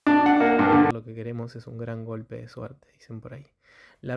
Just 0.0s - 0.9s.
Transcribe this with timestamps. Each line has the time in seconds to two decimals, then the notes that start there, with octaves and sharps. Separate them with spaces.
0.06 D4
0.26 F#5
0.40 A#3
0.59 G2
0.72 D3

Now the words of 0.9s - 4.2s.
lo que queremos es un gran golpe de suerte, dicen por ahí. La